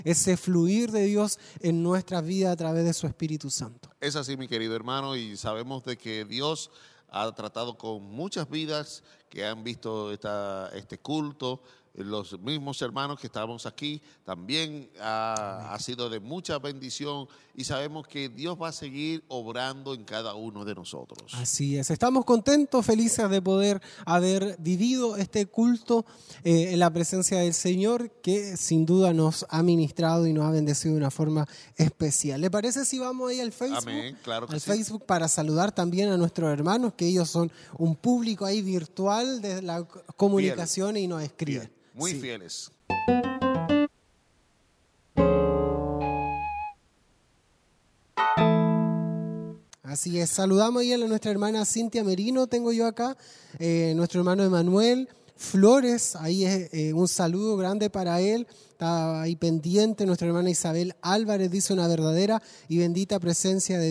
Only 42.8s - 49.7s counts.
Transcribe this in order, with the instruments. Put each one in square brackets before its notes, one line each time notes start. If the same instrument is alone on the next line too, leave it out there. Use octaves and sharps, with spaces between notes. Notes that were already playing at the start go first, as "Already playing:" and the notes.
[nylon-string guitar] A5
B3
C4
C4
E3
D4
[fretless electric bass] D2 F3 C4 [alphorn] D3 [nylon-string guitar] C#4 C5 [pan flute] G#4
[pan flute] G#5
[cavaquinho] A4 D#5 F#5 [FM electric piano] B5 C#6
[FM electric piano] E3 A3 [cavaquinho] E4 A5 D#6